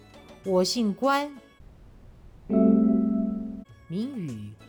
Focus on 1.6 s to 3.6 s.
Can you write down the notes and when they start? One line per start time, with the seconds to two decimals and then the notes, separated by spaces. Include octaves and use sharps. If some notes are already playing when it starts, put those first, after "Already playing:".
2.49 G3 A3 C4 F#4 E5